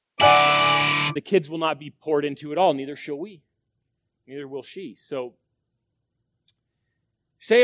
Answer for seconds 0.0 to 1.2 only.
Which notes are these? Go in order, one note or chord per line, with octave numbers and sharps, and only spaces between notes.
D3 E4 D5 F#5 G#5 D6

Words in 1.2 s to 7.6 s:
the kids will not be poured into at all. Neither shall we. Neither will she. So, say